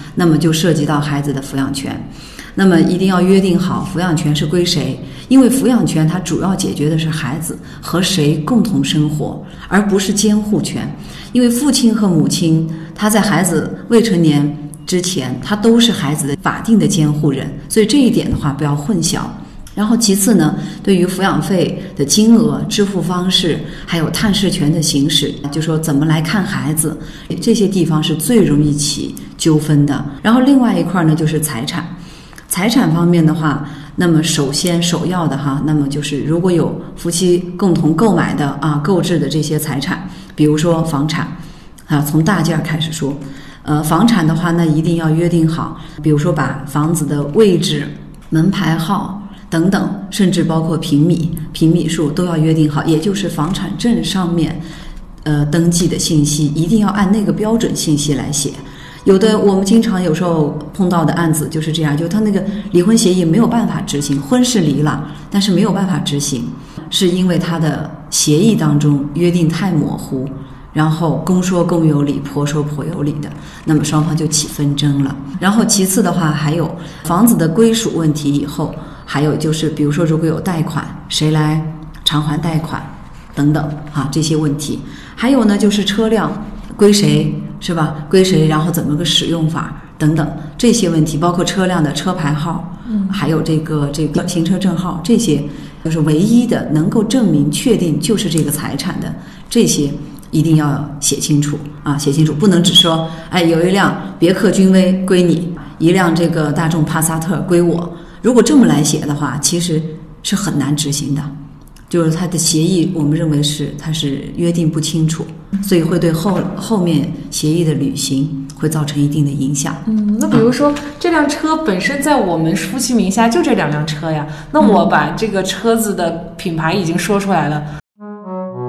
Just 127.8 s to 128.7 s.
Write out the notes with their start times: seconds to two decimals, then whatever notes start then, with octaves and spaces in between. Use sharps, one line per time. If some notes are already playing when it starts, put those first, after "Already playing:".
127.98 G#3
128.23 F#3
128.48 B2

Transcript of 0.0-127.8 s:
那么就涉及到孩子的抚养权。那么一定要约定好抚养权是归谁，因为抚养权它主要解决的是孩子和谁共同生活，而不是监护权。因为父亲和母亲他在孩子未成年之前，他都是孩子的法定的监护人，所以这一点的话不要混淆。然后其次呢，对于抚养费的金额、支付方式，还有探视权的行使，就说怎么来看孩子，这些地方是最容易起纠纷的。然后另外一块呢，就是财产。财产方面的话，那么首先首要的哈，那么就是如果有夫妻共同购买的啊购置的这些财产，比如说房产，啊从大件儿开始说，呃房产的话，那一定要约定好，比如说把房子的位置、门牌号等等，甚至包括平米、平米数都要约定好，也就是房产证上面，呃登记的信息一定要按那个标准信息来写。有的我们经常有时候碰到的案子就是这样，就他那个离婚协议没有办法执行，婚是离了，但是没有办法执行，是因为他的协议当中约定太模糊，然后公说公有理，婆说婆有理的，那么双方就起纷争了。然后其次的话，还有房子的归属问题，以后还有就是比如说如果有贷款，谁来偿还贷款等等啊这些问题，还有呢就是车辆归谁。是吧？归谁？然后怎么个使用法等等这些问题，包括车辆的车牌号，嗯，还有这个这个行车证号，这些就是唯一的能够证明确定就是这个财产的这些，一定要写清楚啊，写清楚，不能只说哎，有一辆别克君威归你，一辆这个大众帕萨特归我。如果这么来写的话，其实是很难执行的。就是他的协议，我们认为是他是约定不清楚，所以会对后后面协议的履行会造成一定的影响。嗯，那比如说这辆车本身在我们夫妻名下就这两辆车呀，那我把这个车子的品牌已经说出来了，